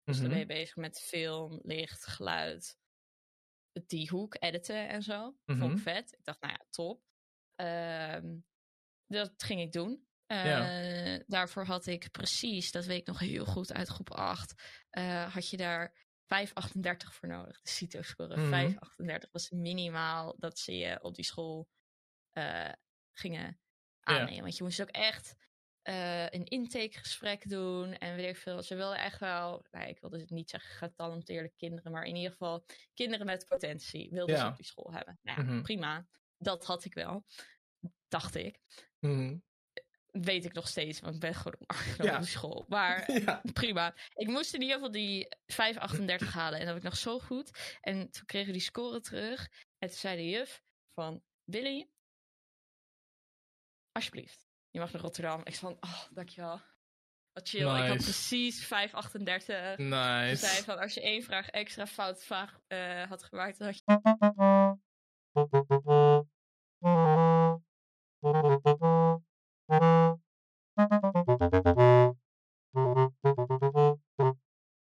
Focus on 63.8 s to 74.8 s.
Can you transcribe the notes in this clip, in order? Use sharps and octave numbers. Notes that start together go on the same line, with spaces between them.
G#3
A3
G#3
G3
D3
C#3
C#3
D3
F3
E3
D#3
E3
D3
D#3
D3
C#3
D3
E3
D#3
E3
G#3
G#3
G3
F3
B2
F2
F#2
F2
B2
C3
B2
C3
C#3
B2
C3
C#3
D3
C#3
C3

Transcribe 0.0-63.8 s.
mm-hmm. dan ben je bezig met film, licht, geluid, die hoek, editen en zo. Mhm. Vond ik vet. Ik dacht, nou ja, top. Ehm, dat ging ik doen. Uh, Daarvoor had ik precies, dat weet ik nog heel goed, uit groep 8, uh, had je daar 5,38 voor nodig. De CITO-score. Mm 5,38 was minimaal dat ze je op die school uh, gingen aannemen. Want je moest ook echt een intakegesprek doen. En weet ik veel. Ze wilden echt wel, nou, ik wilde niet zeggen getalenteerde kinderen, maar in ieder geval kinderen met potentie wilden ze op die school hebben. Nou, mm -hmm. prima. Dat had ik wel, dacht ik. Mm weet ik nog steeds, want ik ben gewoon ja. op school. Maar ja. prima. Ik moest in ieder geval die 5,38 halen. En dat heb ik nog zo goed. En toen kregen we die score terug. En toen zei de juf van... Billy, alsjeblieft. Je mag naar Rotterdam. Ik zei van, oh, dankjewel. Wat chill. Nice. Ik had precies 5,38. Nice. Ze zei van, als je één vraag extra fout vraag, uh, had gemaakt, dan had